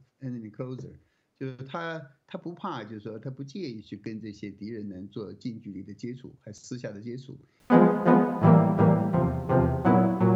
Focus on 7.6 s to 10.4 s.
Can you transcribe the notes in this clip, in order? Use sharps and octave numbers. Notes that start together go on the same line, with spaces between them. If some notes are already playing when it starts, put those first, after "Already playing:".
F3 G#3 B3
F3 G#3 B3
A2 E3 G3 A#3
A2 E3 G3 A#3
E2 C3 F3
E2 C3 F3
A#2 F#3 B3 E4
A#2 F#3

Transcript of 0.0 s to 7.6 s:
enemy closer，就是他他不怕，就是说他不介意去跟这些敌人呢做近距离的接触，还私下的接触。